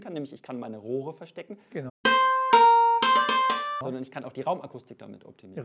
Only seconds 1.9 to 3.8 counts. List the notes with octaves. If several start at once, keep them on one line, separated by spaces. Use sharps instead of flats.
C5
A#4
C5
D5
C5
D5